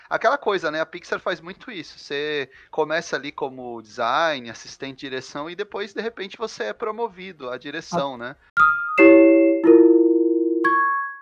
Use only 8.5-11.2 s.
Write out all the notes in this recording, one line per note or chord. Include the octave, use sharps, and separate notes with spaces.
D#6 F6
E4 G4 C#5 C7 E7
E4 F4 A#4
C#6 G#6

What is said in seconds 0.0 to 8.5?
Aquela coisa, né? A Pixar faz muito isso. Você começa ali como design, assistente de direção, e depois, de repente, você é promovido à direção, né?